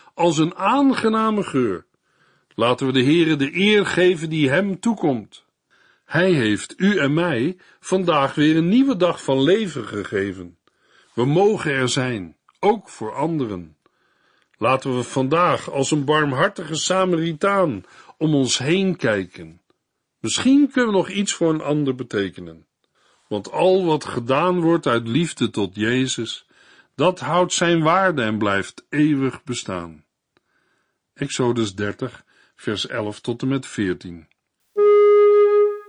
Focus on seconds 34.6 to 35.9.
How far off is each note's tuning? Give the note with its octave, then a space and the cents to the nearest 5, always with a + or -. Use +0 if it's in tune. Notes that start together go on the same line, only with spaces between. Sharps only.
G#4 -10